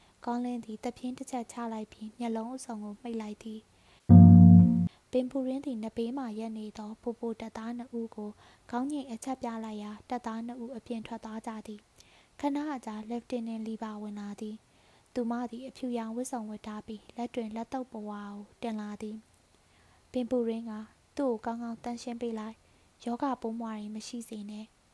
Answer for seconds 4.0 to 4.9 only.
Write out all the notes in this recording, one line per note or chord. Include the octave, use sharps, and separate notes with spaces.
G2 F3 A#3